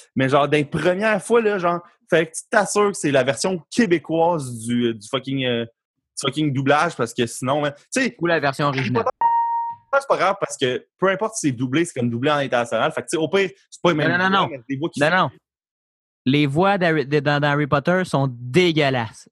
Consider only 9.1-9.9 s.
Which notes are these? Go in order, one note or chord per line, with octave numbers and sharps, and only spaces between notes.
A#5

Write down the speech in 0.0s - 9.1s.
Mais genre, des premières fois, là, genre, fait que tu t'assures que c'est la version québécoise du, du fucking, euh, fucking doublage parce que sinon, tu sais. Ou la version originale.